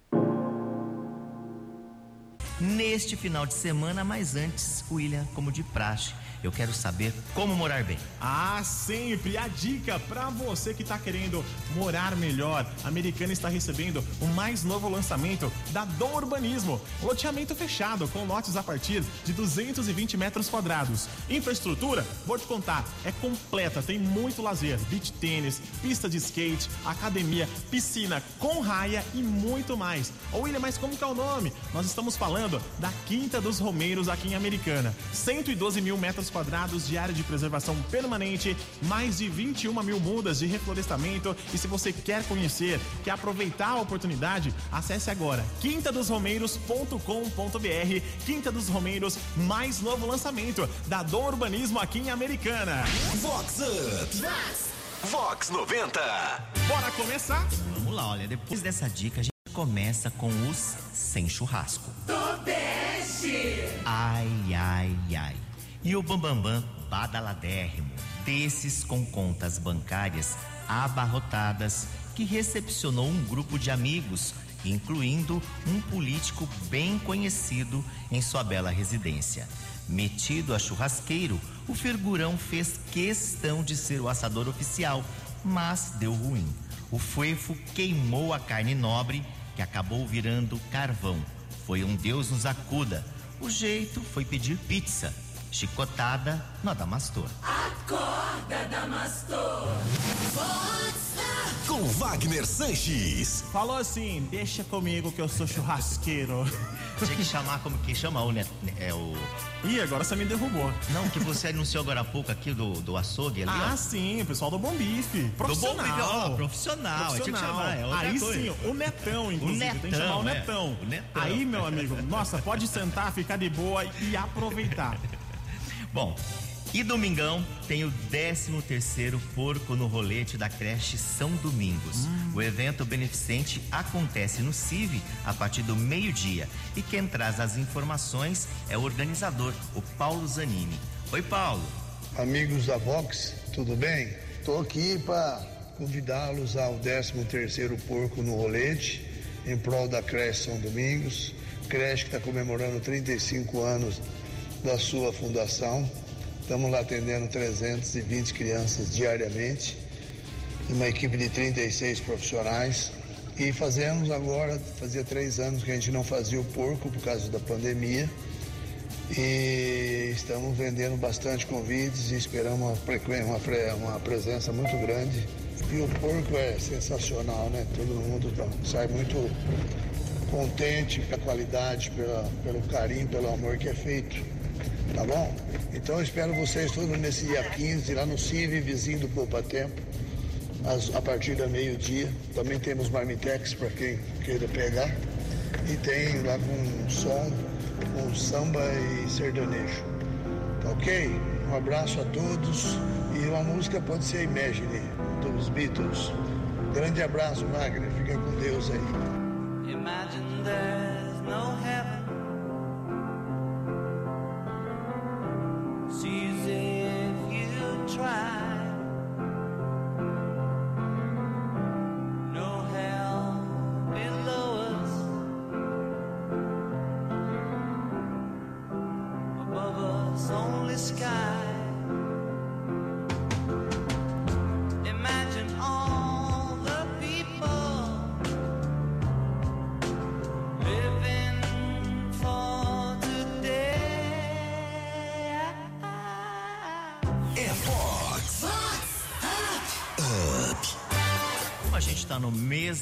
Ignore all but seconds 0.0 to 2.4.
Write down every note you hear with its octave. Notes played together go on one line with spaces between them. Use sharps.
A#2 D3 E3 F3 G#3 C4